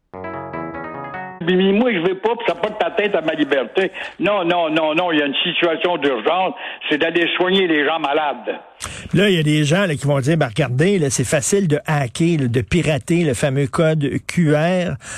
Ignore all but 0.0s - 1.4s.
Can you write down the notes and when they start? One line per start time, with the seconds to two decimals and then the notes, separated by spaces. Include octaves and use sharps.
0.14 F#2
0.24 E4
0.34 C#3
0.53 E2 E4
0.74 E2 C#4
0.84 D#4
0.94 C#3
1.04 G#4
1.14 F#3 F#4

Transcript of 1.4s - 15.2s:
Moi, je vais pas, puis ça porte ta tête à ma liberté. Non, non, non, non, il y a une situation d'urgence, c'est d'aller soigner les gens malades. Là, il y a des gens là, qui vont dire, ben, regardez, là, c'est facile de hacker, de pirater le fameux code QR.